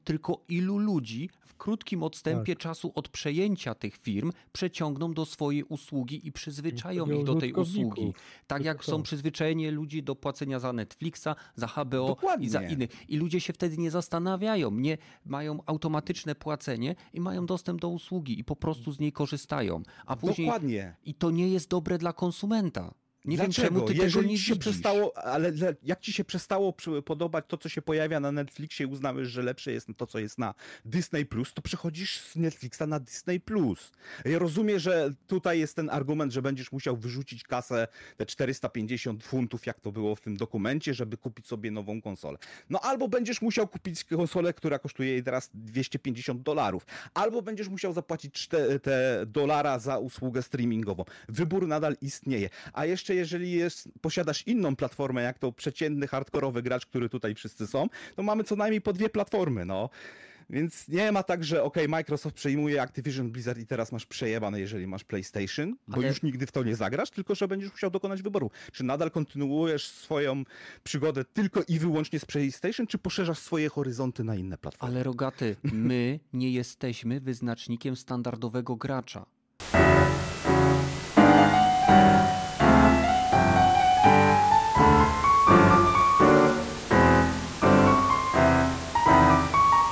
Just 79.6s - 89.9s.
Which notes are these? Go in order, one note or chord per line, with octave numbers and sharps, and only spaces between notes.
F#1 E2 C#3 F#3 E5
E2 C#3 F#3
G#2 D#3 G#3 B3 D4 F5
F#5
F5
F#5
G5
G#1 F#2 D#3 G3 F#5
D2 C3 F3 G#3 C4 F5
E5
F5
F#5
G1 F2 C3 G5
F#5
G5
F#5
G#5
G2 D3 G3 G5
G#5
A5
E1 D2 D3 B5
C6
C#6
G1 F#2 D3 F3 D6
D6
D6
C#6
D#2 D3 F#3 A#3 D4
E2 B2 G#3 C4
G1 F#2 D3 G3 C4 D6
C#6
C6
E2 C3 E3
A#5
E2 C3 D#3 B5
D6
C#6
A#5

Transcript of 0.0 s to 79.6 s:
tylko ilu ludzi w krótkim odstępie tak. czasu od przejęcia tych firm przeciągną do swojej usługi i przyzwyczają ich do tej usługi. Tak jak są przyzwyczajeni ludzi do płacenia za Netflixa, za HBO Dokładnie. i za innych. I ludzie się wtedy nie zastanawiają, nie mają automatyczne płacenie i mają dostęp do usługi i po prostu z niej korzystają. A później Dokładnie. i to nie jest dobre dla konsumenta. Nie Dlaczego? wiem, czemu ty Jeżeli tego nie się przestało, ale jak ci się przestało podobać to, co się pojawia na Netflixie i uznałeś, że lepsze jest to, co jest na Disney Plus, to przechodzisz z Netflixa na Disney Plus. Ja rozumiem, że tutaj jest ten argument, że będziesz musiał wyrzucić kasę, te 450 funtów, jak to było w tym dokumencie, żeby kupić sobie nową konsolę. No albo będziesz musiał kupić konsolę, która kosztuje jej teraz 250 dolarów, albo będziesz musiał zapłacić te, te dolara za usługę streamingową. Wybór nadal istnieje. A jeszcze jeżeli jest, posiadasz inną platformę, jak to przeciętny, hardkorowy gracz, który tutaj wszyscy są, to mamy co najmniej po dwie platformy, no. Więc nie ma tak, że ok, Microsoft przejmuje Activision Blizzard i teraz masz przejebane, jeżeli masz PlayStation, bo Ale... już nigdy w to nie zagrasz, tylko że będziesz musiał dokonać wyboru. Czy nadal kontynuujesz swoją przygodę tylko i wyłącznie z PlayStation, czy poszerzasz swoje horyzonty na inne platformy? Ale Rogaty, my nie jesteśmy wyznacznikiem standardowego gracza.